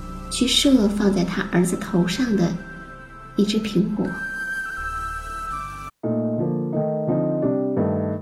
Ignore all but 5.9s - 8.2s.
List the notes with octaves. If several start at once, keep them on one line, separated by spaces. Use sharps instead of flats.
A#2 A3 D#4
D3 F3 A#3
D#3 A3 D#4
D3 F3 C4 D#4
C3 G3 D4
G2 D#3 A3 D#4